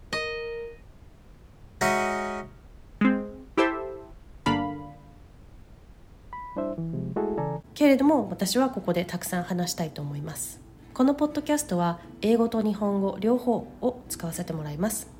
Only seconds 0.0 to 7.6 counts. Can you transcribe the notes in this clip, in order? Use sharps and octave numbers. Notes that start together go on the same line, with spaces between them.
A#4 D#5
G#3 C#4 D#4 F#4 E5 F#5
G#3 C4
E4 G4 A4 C5 E5
G1 D3 A#3 D4 F5 B5
B5
G3 D4 E4 C5 E5
E3
C3 F3 G#3
G#3 A3 E4 F#4 G#4 A4
C#3 E3 A4 D5 G#5 A#5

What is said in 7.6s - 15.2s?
けれども私はここでたくさん話したいと思います。このポッドキャストは英語と日本語両方を使わせてもらいます。